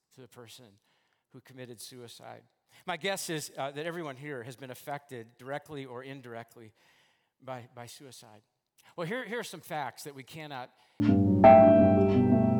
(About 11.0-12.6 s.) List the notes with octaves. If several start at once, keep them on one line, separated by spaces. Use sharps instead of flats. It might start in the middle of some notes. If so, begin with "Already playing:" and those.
Already playing: A2 D4
G2
F#3
A3 E5 G5
D4
G2
G4
B2
A3